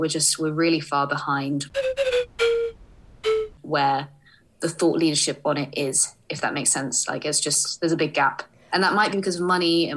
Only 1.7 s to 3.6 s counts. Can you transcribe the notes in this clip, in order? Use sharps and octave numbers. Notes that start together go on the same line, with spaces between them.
C#5
C5
C#5
C5
B4
A#4
A4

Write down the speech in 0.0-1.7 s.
we're just we're really far behind